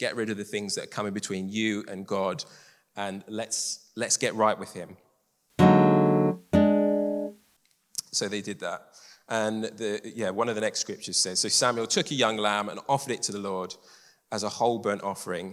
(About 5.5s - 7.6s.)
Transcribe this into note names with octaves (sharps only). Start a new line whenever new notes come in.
D3 F#3 G#3 A#3 D#4
G#3 D4